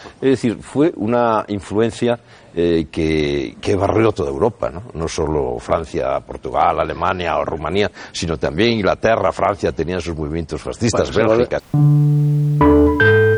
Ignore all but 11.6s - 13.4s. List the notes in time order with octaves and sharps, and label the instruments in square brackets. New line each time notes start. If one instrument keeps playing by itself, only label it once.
[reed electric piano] D3
D#2 D4 A4 B5
G#2 A4 G6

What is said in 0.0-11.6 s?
Es decir, fue una influencia eh, que, que, barrió toda Europa, ¿no? no solo Francia, Portugal, Alemania o Rumanía, sino también Inglaterra, Francia tenían sus movimientos fascistas, Bélgica.